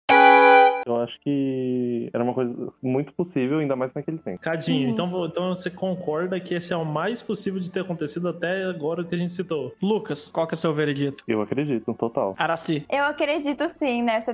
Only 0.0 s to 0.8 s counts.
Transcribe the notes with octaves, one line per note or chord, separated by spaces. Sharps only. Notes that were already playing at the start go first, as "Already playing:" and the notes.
C#4 G#4 B4 G5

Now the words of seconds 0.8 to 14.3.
eu acho que era uma coisa muito possível, ainda mais naquele tempo. Cadinho, Uhum. então, então você concorda que esse é o mais possível de ter acontecido até agora que a gente citou? Lucas, qual que é o seu veredito? Eu acredito, total. Araci. Eu acredito sim nessa